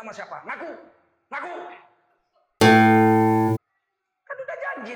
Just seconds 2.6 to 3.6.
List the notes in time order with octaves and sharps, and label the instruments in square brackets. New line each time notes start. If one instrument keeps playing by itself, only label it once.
[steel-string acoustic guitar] A2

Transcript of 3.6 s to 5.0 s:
Janji